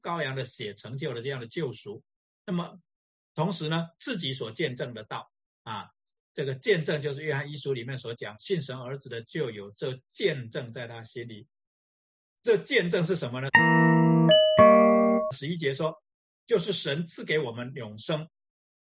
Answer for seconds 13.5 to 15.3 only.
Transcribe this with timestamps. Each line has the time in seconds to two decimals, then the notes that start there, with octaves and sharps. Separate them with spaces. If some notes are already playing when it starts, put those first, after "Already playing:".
13.55 E3 A#3 A#5
14.29 D#5 F#7
14.59 G3 A#3 D#5 C#6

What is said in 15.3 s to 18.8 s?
十一节说，就是神赐给我们永生。